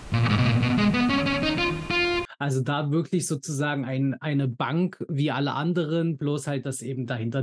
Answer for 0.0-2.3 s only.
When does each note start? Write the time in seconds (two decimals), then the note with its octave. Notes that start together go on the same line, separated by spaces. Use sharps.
0.13 A#2
0.29 G#2
0.38 B2
0.45 A#2
0.62 B2
0.78 G#3
0.94 B3
1.10 C#4
1.26 C#4
1.43 D#4
1.58 F4
1.91 F4